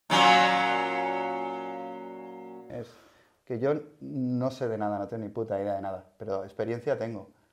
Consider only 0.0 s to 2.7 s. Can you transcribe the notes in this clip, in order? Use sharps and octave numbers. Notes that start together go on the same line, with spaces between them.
A#2 F#3 C#4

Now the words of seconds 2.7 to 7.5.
Es que yo no sé de nada, no tengo ni puta idea de nada, pero experiencia tengo.